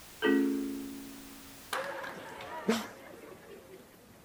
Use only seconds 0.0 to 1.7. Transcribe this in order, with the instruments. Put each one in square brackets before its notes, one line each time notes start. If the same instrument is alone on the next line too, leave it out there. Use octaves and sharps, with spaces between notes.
[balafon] A3 C#4 F4 G#4 A4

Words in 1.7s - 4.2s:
you.